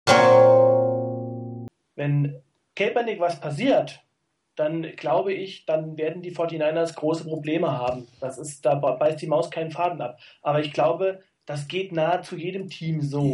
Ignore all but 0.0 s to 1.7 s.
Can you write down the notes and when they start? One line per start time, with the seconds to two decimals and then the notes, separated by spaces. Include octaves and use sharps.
0.07 A#2 F#3 A#3 C4 C#5